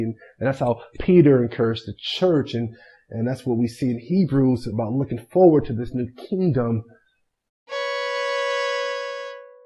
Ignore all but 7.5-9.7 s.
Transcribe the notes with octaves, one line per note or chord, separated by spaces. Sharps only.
B4 C#5